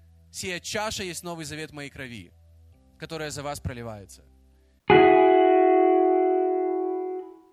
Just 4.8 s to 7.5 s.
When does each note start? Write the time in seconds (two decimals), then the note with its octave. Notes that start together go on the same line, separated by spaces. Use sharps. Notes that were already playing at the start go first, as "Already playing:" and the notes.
4.90 E4 F#4 G#4